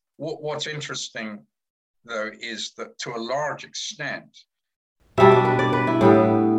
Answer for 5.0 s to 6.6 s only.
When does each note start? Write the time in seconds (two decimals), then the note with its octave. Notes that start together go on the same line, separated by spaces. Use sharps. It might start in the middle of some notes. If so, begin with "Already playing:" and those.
5.18 B2 G3 D4 E5
5.32 D5
5.45 B4
5.59 D5
5.73 B4
5.87 E4
6.01 A2 G3 B3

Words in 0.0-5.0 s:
What, what's interesting, though, is that to a large extent,